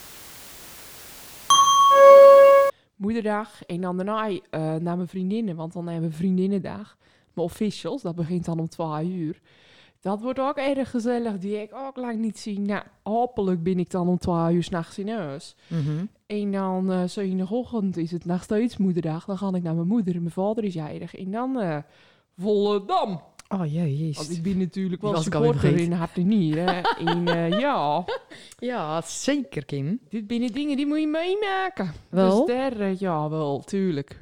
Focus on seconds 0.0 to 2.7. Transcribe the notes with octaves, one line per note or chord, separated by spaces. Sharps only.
C#6
C#5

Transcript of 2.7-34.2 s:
moederdag. En dan daarna naar mijn vriendinnen, want dan hebben we vriendinnendag. Mijn officials, dat begint dan om 12 uur. Dat wordt ook erg gezellig, die ik ook lang niet zien. Nou, hopelijk ben ik dan om 12 uur s'nachts in huis. Mhm. En dan uh, zondagochtend is het nog steeds moederdag. Dan ga ik naar mijn moeder en mijn vader is jarig. En dan Volendam. Oh, jezus. Want ik ben natuurlijk wel supporter in hart en en eh, ja, Ja, zeker, Kim. dit binnen dingen die moet je meemaken. Wel? Dus daar, ja, wel, tuurlijk.